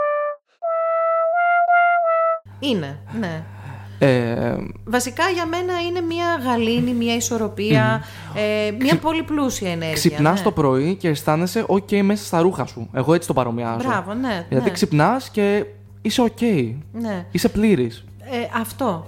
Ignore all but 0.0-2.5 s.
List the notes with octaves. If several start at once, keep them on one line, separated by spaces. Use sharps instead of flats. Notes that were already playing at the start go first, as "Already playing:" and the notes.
Already playing: D5
E5
F5
F5
E5